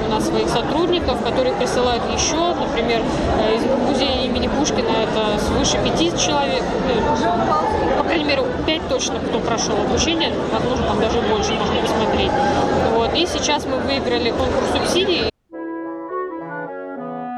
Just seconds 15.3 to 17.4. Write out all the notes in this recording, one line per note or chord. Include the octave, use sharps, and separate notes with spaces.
D2 E4
C#3 E3
D2 F#4
E4
C#3 E3
D4
F#2 C#4
C#3 E3 B3